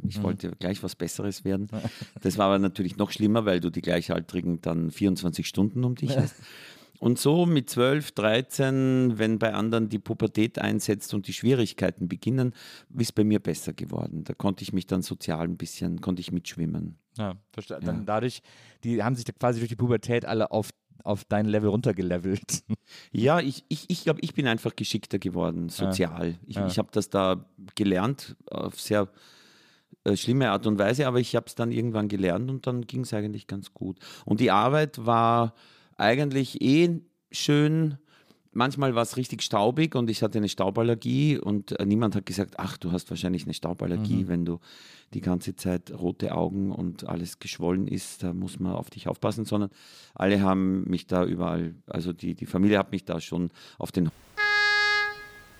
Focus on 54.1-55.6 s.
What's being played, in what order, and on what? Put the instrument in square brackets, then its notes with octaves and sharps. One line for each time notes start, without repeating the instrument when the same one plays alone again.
[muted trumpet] G#4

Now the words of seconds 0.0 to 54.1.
Ich wollte gleich was Besseres werden. Das war aber natürlich noch schlimmer, weil du die Gleichaltrigen dann 24 Stunden um dich hast. Und so mit 12, 13, wenn bei anderen die Pubertät einsetzt und die Schwierigkeiten beginnen, ist bei mir besser geworden. Da konnte ich mich dann sozial ein bisschen, konnte ich mitschwimmen. Ja, verstehe. Dann dadurch, die haben sich da quasi durch die Pubertät alle auf, auf dein Level runtergelevelt. Ja, ich, ich, ich glaube, ich bin einfach geschickter geworden, sozial. Ich, ich habe das da gelernt, auf sehr äh, schlimme Art und Weise, aber ich habe es dann irgendwann gelernt und dann ging es eigentlich ganz gut. Und die Arbeit war eigentlich eh schön. Manchmal war es richtig staubig und ich hatte eine Stauballergie und äh, niemand hat gesagt, ach, du hast wahrscheinlich eine Stauballergie, wenn du die ganze Zeit rote Augen und alles geschwollen ist, da muss man auf dich aufpassen, sondern alle haben mich da überall, also die, die Familie hat mich da schon auf den